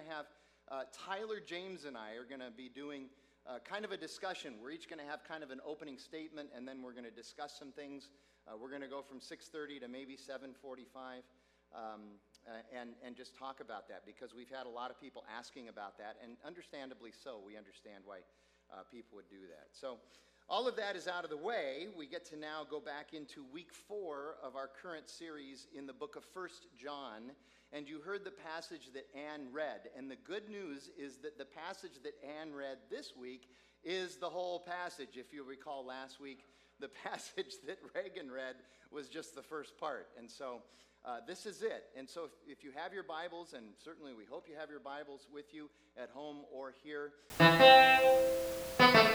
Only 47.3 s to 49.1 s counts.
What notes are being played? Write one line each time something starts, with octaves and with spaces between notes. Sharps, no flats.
E3
C4
B3
A3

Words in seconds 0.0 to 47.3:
to have uh, Tyler James and I are going to be doing uh, kind of a discussion. We're each going to have kind of an opening statement, and then we're going to discuss some things. Uh, we're going to go from 6:30 to maybe 7:45, um, uh, and and just talk about that because we've had a lot of people asking about that, and understandably so. We understand why uh, people would do that. So. All of that is out of the way. We get to now go back into week four of our current series in the book of First John. And you heard the passage that Anne read. And the good news is that the passage that Anne read this week is the whole passage. If you recall last week, the passage that Reagan read was just the first part. And so uh, this is it. And so if, if, you have your Bibles, and certainly we hope you have your Bibles with you at home or here